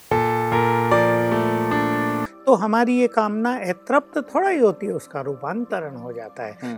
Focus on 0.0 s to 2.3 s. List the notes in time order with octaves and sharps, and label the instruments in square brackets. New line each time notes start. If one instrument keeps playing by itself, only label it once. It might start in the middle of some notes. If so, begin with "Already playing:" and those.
[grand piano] A#2 A4
A#2 A#4
F3 D5
A3
D4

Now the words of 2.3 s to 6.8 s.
तो हमारी ये कामना अतृप्त थोड़ा ही होती है उसका रूपांतरण हो जाता है। हम्म,